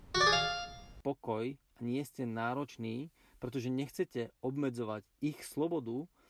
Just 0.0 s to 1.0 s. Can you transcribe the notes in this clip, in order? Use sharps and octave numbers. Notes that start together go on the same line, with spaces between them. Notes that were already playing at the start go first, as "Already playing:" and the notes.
F#4
D5
G#4
F5